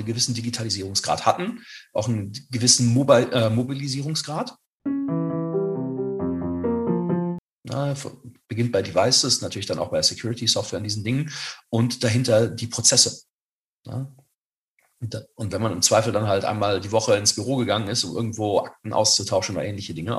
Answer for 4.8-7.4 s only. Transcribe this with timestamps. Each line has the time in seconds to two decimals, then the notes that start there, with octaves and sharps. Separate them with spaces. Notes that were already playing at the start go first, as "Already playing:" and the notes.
4.86 C#4
5.08 E3
5.30 E3
5.53 G3
5.75 C3
5.97 G3
6.19 F2
6.42 F2
6.64 A#3
6.87 F3
7.09 F3